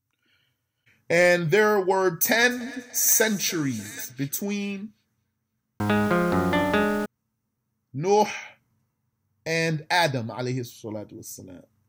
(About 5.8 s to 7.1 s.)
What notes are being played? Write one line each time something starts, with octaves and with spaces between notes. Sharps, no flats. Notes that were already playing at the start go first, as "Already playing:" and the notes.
Already playing: G#2
G#3
F3
F#2
D4
G#3